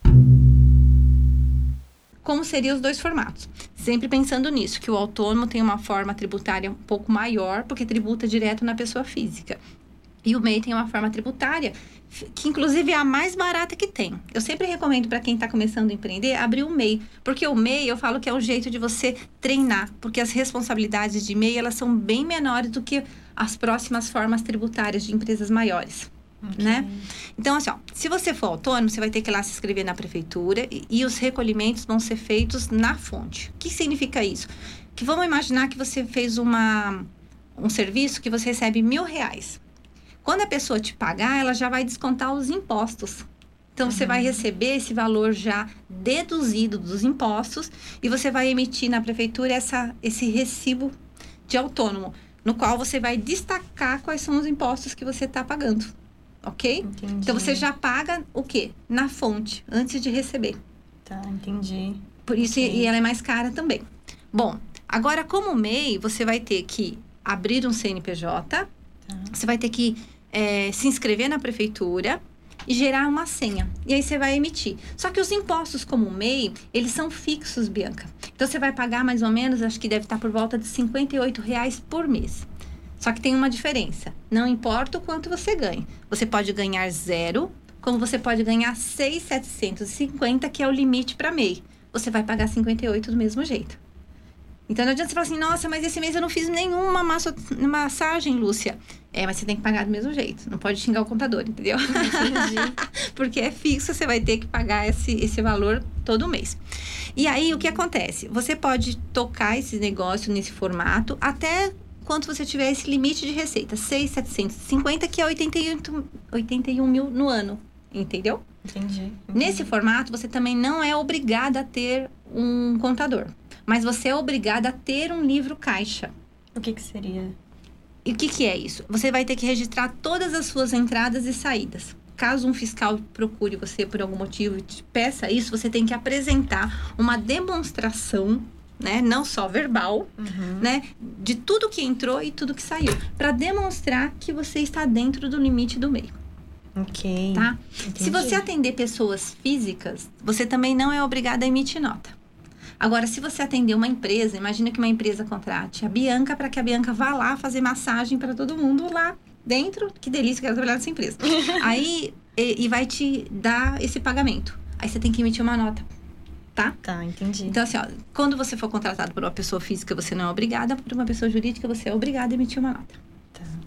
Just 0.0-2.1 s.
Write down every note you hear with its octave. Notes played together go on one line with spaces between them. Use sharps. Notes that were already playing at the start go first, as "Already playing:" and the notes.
C2 B2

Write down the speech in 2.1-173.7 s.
como seriam os dois formatos. Sempre pensando nisso, que o autônomo tem uma forma tributária um pouco maior, porque tributa direto na pessoa física. E o MEI tem uma forma tributária que inclusive é a mais barata que tem. Eu sempre recomendo para quem está começando a empreender abrir o MEI, porque o MEI eu falo que é o jeito de você treinar, porque as responsabilidades de MEI elas são bem menores do que as próximas formas tributárias de empresas maiores. Okay. Né? Então, assim, ó, se você for autônomo, você vai ter que ir lá se inscrever na prefeitura e, e os recolhimentos vão ser feitos na fonte. O que significa isso? Que vamos imaginar que você fez uma, um serviço que você recebe mil reais. Quando a pessoa te pagar, ela já vai descontar os impostos. Então, você vai uhum. receber esse valor já deduzido dos impostos e você vai emitir na prefeitura essa, esse recibo de autônomo, no qual você vai destacar quais são os impostos que você está pagando. Ok? Entendi. Então, você já paga o quê? Na fonte, antes de receber. Tá, entendi. Por isso, okay. e ela é mais cara também. Bom, agora, como MEI, você vai ter que abrir um CNPJ, você vai ter que é, se inscrever na prefeitura e gerar uma senha. E aí você vai emitir. Só que os impostos como o MEI, eles são fixos, Bianca. Então você vai pagar mais ou menos, acho que deve estar por volta de 58 reais por mês. Só que tem uma diferença. Não importa o quanto você ganhe. Você pode ganhar zero, como você pode ganhar 6,750, que é o limite para MEI. Você vai pagar 58 do mesmo jeito. Então não adianta você falar assim, nossa, mas esse mês eu não fiz nenhuma massa, massagem, Lúcia. É, mas você tem que pagar do mesmo jeito. Não pode xingar o contador, entendeu? Porque é fixo, você vai ter que pagar esse, esse valor todo mês. E aí, o que acontece? Você pode tocar esse negócio nesse formato até quanto você tiver esse limite de receita. 6,750, que é 88, 81 mil no ano. Entendeu? Entendi, entendi. Nesse formato, você também não é obrigada a ter um contador mas você é obrigada a ter um livro caixa. O que, que seria? E o que, que é isso? Você vai ter que registrar todas as suas entradas e saídas. Caso um fiscal procure você por algum motivo e te peça isso, você tem que apresentar uma demonstração né, não só verbal, uhum. né, de tudo que entrou e tudo que saiu, para demonstrar que você está dentro do limite do meio. Ok. Tá? Se você atender pessoas físicas, você também não é obrigada a emitir nota. Agora, se você atender uma empresa, imagina que uma empresa contrate a Bianca para que a Bianca vá lá fazer massagem para todo mundo lá dentro. Que delícia, quero trabalhar nessa empresa. Aí, e, e vai te dar esse pagamento. Aí você tem que emitir uma nota tá? Tá, entendi. Então, assim, ó, quando você for contratado por uma pessoa física, você não é obrigada, por uma pessoa jurídica, você é obrigada a emitir uma nota.